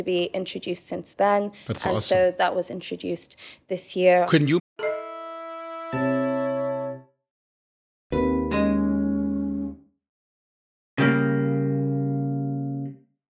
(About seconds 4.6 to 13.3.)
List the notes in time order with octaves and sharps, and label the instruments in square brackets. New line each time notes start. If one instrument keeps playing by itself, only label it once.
[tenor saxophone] E4 [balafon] A4 D#5
[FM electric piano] C3 A5 [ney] C#5
[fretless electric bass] D#2 [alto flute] C4 [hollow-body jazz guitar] B4
[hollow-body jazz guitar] G#3 D#5 [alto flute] C#4
[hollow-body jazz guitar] C#3 G3 A#3